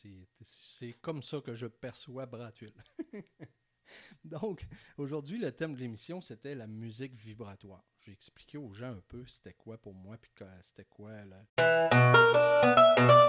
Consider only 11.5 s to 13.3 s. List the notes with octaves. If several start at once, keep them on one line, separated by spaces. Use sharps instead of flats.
E3
B2
A#4
D4
B3
E5
B2
D5